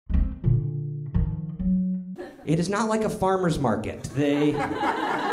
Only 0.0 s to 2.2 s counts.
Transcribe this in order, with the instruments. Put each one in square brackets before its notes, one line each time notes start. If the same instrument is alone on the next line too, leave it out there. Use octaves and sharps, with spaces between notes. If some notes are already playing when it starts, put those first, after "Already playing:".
[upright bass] G#3 C4
A#2 D3
D#3 F3
F#3